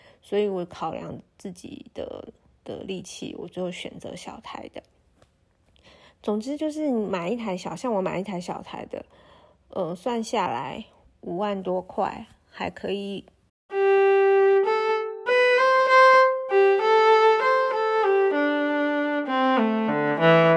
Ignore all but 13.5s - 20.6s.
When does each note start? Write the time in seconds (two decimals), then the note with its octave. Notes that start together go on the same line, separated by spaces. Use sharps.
13.74 G4
14.65 A4
15.28 B4
15.59 C5
15.89 C5
16.50 G4
16.82 A4
17.42 C5
17.74 A4
18.04 G4
18.35 D4
19.27 C4
19.58 A3
19.89 D3
20.20 E3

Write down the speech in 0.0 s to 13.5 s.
所以我考量自己的的力气，我就选择小台的。总之就是买一台小，像我买一台小台的，呃，算下来五万多块。还可以